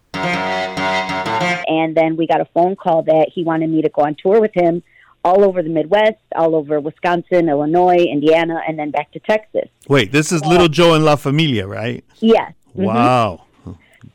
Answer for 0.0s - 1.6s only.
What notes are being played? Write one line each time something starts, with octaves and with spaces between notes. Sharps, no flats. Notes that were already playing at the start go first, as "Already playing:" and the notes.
F#2
F3
F#2
F#2
F#2
A2
F3